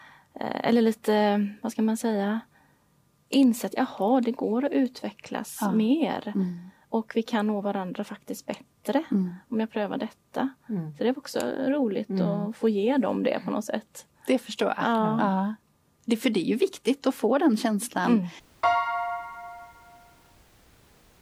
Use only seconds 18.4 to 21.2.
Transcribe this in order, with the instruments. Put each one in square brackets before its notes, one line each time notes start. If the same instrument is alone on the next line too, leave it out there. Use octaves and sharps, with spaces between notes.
[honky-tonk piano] F5 A#5 C#6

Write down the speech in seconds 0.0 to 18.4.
eh, eller lite, vad ska man säga, insett, jaha, det går att utvecklas ja. mer. Mm. Och vi kan nå varandra faktiskt bättre mm. om jag prövar detta. Mm. Så det är också roligt mm. att få ge dem det på något sätt. Det förstår jag. Ja. ja. Det, för det är ju viktigt att få den känslan mm.